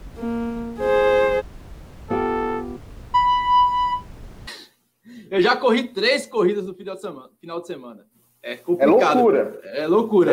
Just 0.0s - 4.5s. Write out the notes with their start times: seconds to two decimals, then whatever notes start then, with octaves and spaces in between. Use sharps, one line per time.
0.18 A#3
0.80 G#4 C5
2.10 B3 F4 G4 A4
3.14 B5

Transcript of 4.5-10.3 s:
Eu já corri três corridas no final de semana. Final de semana. É complicado. É loucura. É loucura.